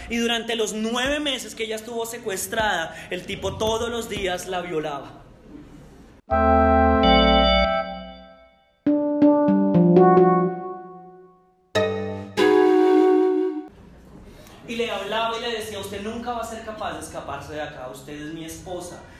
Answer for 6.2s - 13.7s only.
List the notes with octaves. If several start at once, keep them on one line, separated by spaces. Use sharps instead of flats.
D#2 A3 C4 E5 G5
A#1 F#3 D5
D4
D4
G3
F3
F#4
F#4
G2 A4 D#5
D#4 F#4 G#4 B4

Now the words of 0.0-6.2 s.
Y durante los nueve meses que ella estuvo secuestrada, el tipo todos los días la violaba.